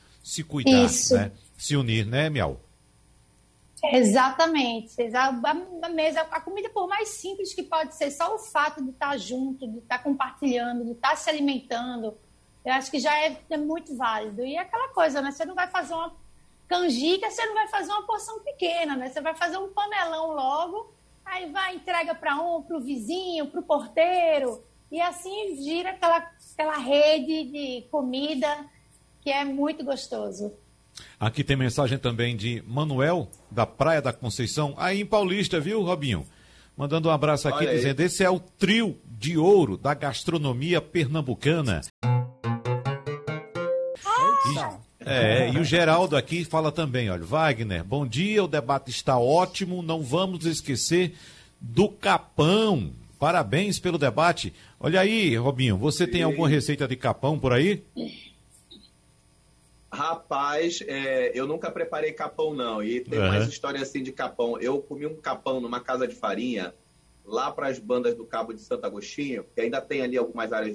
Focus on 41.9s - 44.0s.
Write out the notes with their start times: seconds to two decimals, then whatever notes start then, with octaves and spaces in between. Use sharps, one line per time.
42.03 B2
42.44 A#2
42.65 B2
42.85 C#3
43.07 D3
43.28 D#3
43.55 F3